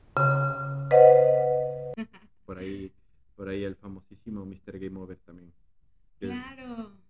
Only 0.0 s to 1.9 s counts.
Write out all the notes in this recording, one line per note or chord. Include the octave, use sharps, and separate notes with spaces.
C#3
B4 C5 D#5 F#5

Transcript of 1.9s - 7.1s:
Por ahí, por ahí el famosísimo Mr. Game Over también. Claro,